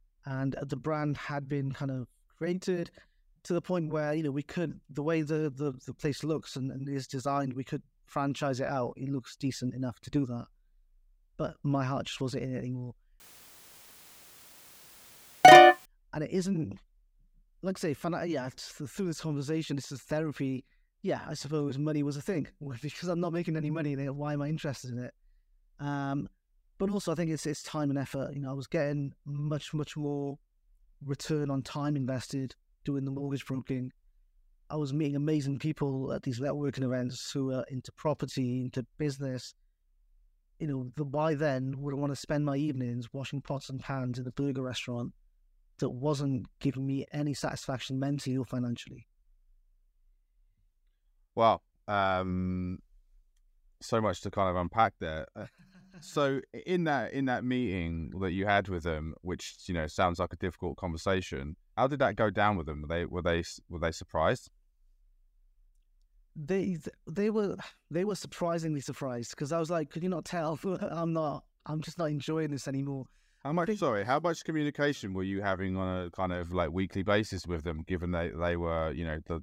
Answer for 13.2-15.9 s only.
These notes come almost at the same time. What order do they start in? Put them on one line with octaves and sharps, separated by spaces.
F#5 D#5 F4 D5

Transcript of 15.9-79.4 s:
and it isn't. Like I say, fun, yeah, through this conversation, this is therapy. Yeah, I suppose money was a thing because I'm not making any money. in it. Why am I interested in it? Um, but also, I think it's it's time and effort. You know, I was getting much much more return on time invested doing the mortgage broking. I was meeting amazing people at these networking events who are into property, into business. You know, the, why then would I want to spend my evenings washing pots and pans in a burger restaurant that wasn't giving me any satisfaction mentally or financially? Wow. Um, so much to kind of unpack there. Uh, so in that in that meeting that you had with them, which you know sounds like a difficult conversation, how did that go down with them? Were they were they were they surprised? They they were they were surprisingly surprised because I was like, could you not tell? I'm not. I'm just not enjoying this anymore. How much? Think, sorry, how much communication were you having on a kind of like weekly basis with them? Given they they were you know the,